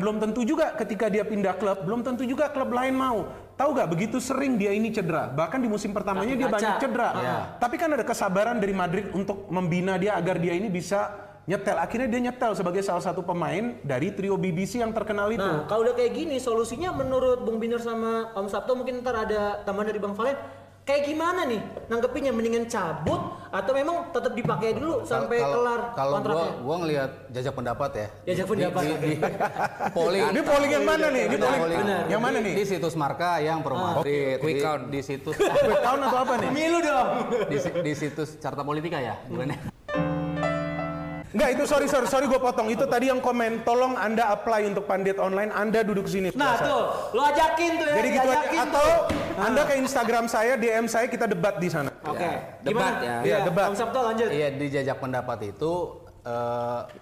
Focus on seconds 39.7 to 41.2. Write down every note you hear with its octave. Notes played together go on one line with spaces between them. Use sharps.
D5
E2 D3 C5
D5
E5
D5
E5